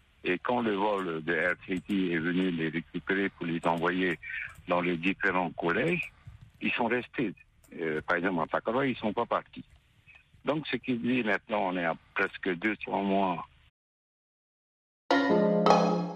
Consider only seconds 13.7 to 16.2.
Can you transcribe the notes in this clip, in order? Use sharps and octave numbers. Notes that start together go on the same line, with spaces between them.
C#4 F4 F5 B5 A#6
F3 G#3 D4
G#4 G#5